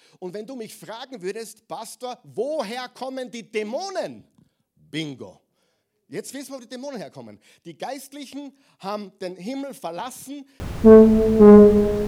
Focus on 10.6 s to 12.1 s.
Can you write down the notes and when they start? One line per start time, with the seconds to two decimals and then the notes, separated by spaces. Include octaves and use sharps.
10.85 A3
11.40 G#3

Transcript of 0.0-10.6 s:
Und wenn du mich fragen würdest, Pastor, woher kommen die Dämonen? Bingo. Jetzt wissen wir, wo die Dämonen herkommen. Die Geistlichen haben den Himmel verlassen.